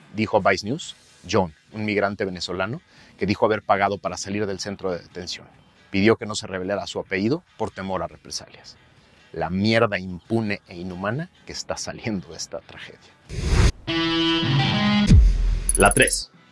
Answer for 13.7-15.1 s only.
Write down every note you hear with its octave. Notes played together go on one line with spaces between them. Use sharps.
E3
A#2 C#3
G2 G4
G#3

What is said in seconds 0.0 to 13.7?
Dijo Vice News John, un migrante venezolano, que dijo haber pagado para salir del centro de detención. Pidió que no se revelara su apellido por temor a represalias. La mierda impune e inhumana que está saliendo de esta tragedia.